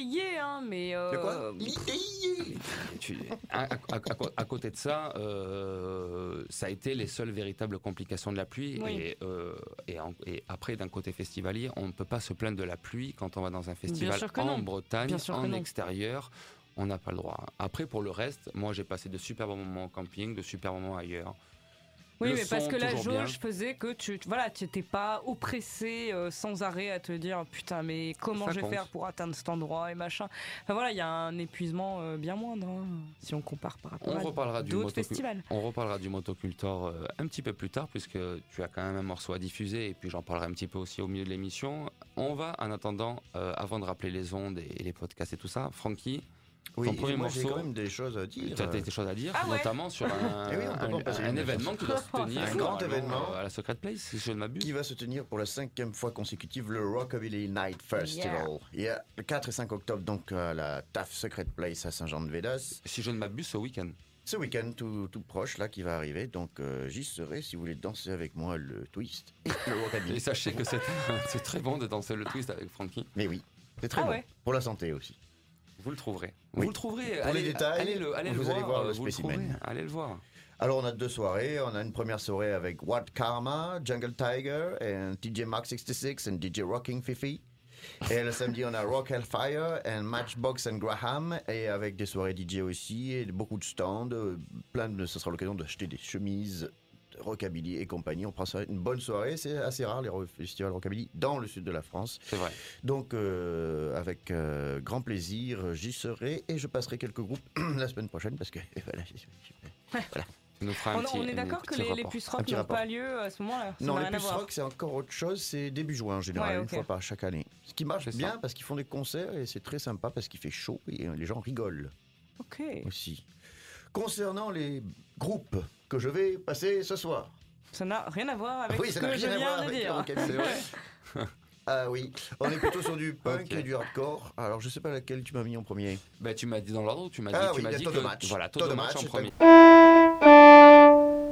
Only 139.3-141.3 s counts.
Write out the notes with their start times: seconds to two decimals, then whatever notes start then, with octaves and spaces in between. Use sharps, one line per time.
139.43 E4
140.23 D4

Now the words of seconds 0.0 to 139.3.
y est, hein, mais. euh, De quoi? Tu- à, à- à- à côté de ça, euh, ça a été les seules véritables complications de la pluie. Oui. Et, euh, et, en- et après, d'un côté festivalier, on ne peut pas se plaindre de la pluie quand on va dans un festival en non. Bretagne, Bien sûr que en non. On n'a pas le droit. Après, pour le reste, moi, j'ai passé de super bons moments au camping, de super moments ailleurs. Oui, Le mais parce que la toujours bien. jauge faisait que tu, voilà, tu n'étais pas oppressé euh, sans arrêt à te dire putain, mais comment Ça je vais compte. faire pour atteindre cet endroit et machin. Enfin voilà, il y a un épuisement euh, bien moindre hein, si on compare par rapport On à reparlera du d'autres festivals. On reparlera du motocultor euh, un petit peu plus tard, puisque tu as quand même un morceau à diffuser, et puis j'en parlerai un petit peu aussi au milieu de l'émission. On va, en attendant, avant de rappeler les ondes et les podcasts et tout ça, Francky, Oui, Ton premier moi j'ai morceau, quand même des choses à dire. tu as des choses à dire, Ah ouais notamment sur un, Eh oui, un- un événement que tu dois se tenir. Un grand événement. euh, À la Secret Place, si je ne m'abuse. qui va se tenir pour la cinquième fois consécutive le Rockabilly Night Festival. Il y a le 4 et 5 octobre donc à la TAF Secret Place à Saint-Jean-de-Védas. Si je ne m'abuse, ce week-end. Ce week-end tout, tout proche là qui va arriver, donc euh, j'y serai si vous voulez danser avec moi le twist et le Et sachez que c'est très bon de danser le twist avec Francky. Mais oui, c'est très Ah bon ouais. pour la santé aussi. Vous le trouverez. Oui. Vous le trouverez. Pour allez, les détails, allez le, allez le vous voir. allez voir le euh, vous le spécimen. Allez le voir. Alors on a deux soirées, on a une première soirée avec What Karma, Jungle Tiger et DJ Mark 66 et DJ Rocking Fifi. Et le samedi, on a Rock Hellfire et Matchbox and Graham, et avec des soirées DJ aussi, et beaucoup de stands, plein de, ce sera l'occasion d'acheter des chemises, rockabilly et compagnie. On prend ça une bonne soirée, c'est assez rare les festivals rockabilly dans le sud de la France. C'est vrai. Donc, euh, avec euh, grand plaisir, j'y serai et je passerai quelques groupes la semaine prochaine parce que voilà, j'y- j'y- Tu nous On, petit, on est d'accord que les, les puces rock n'ont pas lieu à ce moment-là. Non, les puces rock, c'est encore autre chose. C'est début juin en général, Ouais, une fois par chaque année. Ce qui marche C'est ça. bien parce qu'ils font des concerts et c'est très sympa parce qu'il fait chaud et les gens rigolent Ok. aussi. Concernant les groupes que je vais passer ce soir. Ça n'a rien à voir avec oui, ce ça n'a que je rien à voir viens de dire. Ah oui, on est plutôt sur du punk et du hardcore. Alors je sais pas laquelle tu m'as mis en premier. Bah, tu m'as dit dans l'ordre, tu m'as dit, Ah tu oui, m'as dit que Match. voilà, Todo Todo Match en c'est un premier.